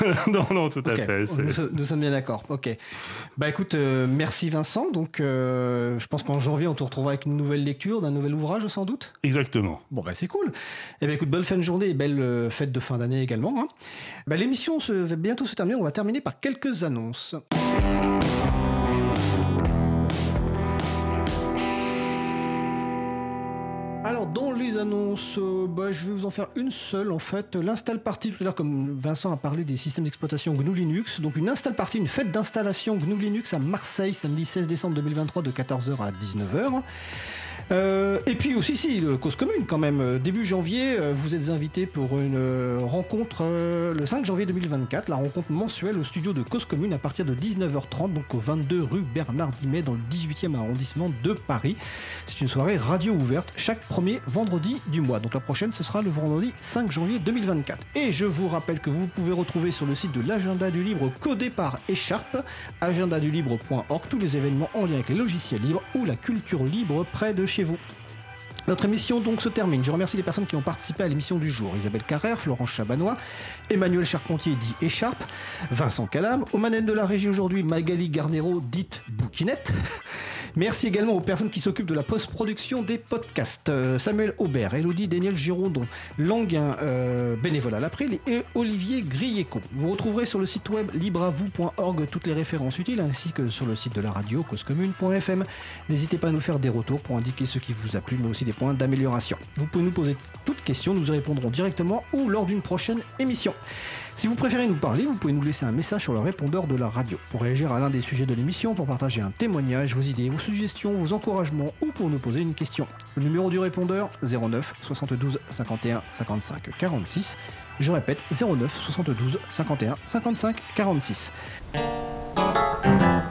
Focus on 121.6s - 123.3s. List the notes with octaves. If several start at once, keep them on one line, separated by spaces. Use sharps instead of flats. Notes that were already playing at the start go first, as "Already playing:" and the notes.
D3 A#3
F#3 A3 D4 E4 G#4
G#4 A4 C#5 E5 F5
G1 C2 G2 C3 G5
F2 C4 B4 D5 E5 G#5